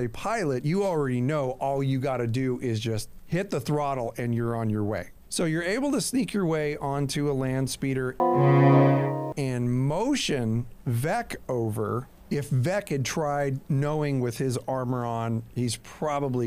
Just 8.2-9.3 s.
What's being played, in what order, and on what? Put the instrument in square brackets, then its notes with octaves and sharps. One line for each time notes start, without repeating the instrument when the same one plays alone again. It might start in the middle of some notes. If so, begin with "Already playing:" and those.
Already playing: [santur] F3 B3 F4
[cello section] C#3
[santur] D#4 A#4 D#5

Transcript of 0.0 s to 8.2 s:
a pilot, you already know all you got to do is just hit the throttle and you're on your way. So, you're able to sneak your way onto a land speeder